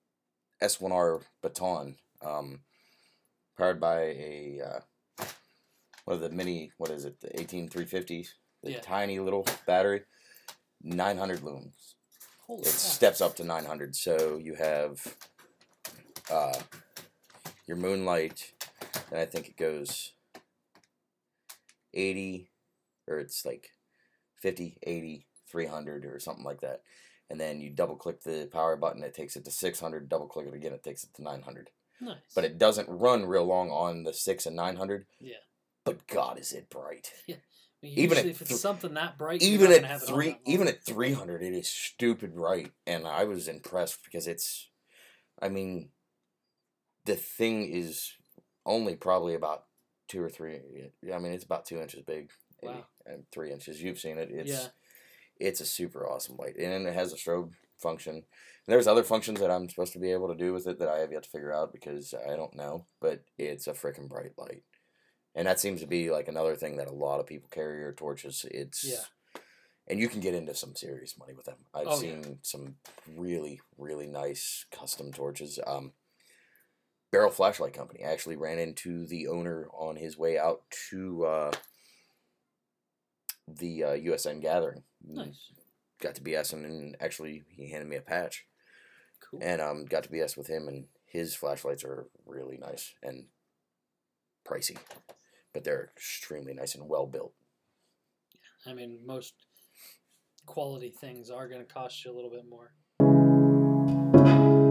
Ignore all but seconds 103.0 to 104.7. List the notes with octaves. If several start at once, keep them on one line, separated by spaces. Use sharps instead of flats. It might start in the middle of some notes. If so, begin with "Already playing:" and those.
Already playing: C#3 E3 G#3 C#4
C#3 G#3 C#4 E4